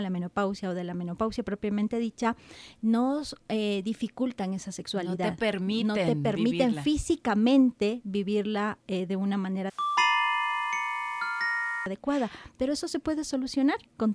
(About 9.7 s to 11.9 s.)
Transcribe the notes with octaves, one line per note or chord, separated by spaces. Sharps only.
D6
A#5 B5 A6 C7 D#7 F#7
C#7
F6
A#6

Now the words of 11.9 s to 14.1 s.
adecuada. Pero eso se puede solucionar con